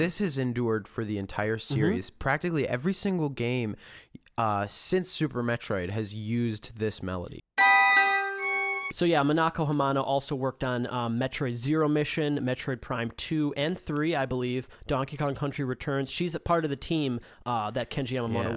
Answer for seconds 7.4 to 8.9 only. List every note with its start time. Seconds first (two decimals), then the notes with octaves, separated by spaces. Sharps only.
7.58 G5 B5 D#6 B6
7.96 G4
8.40 C#6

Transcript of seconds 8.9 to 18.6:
So yeah, Minako Hamano also worked on um, Metroid Zero Mission, Metroid Prime Two and Three, I believe. Donkey Kong Country Returns. She's a part of the team uh, that Kenji Yamamoto Yeah.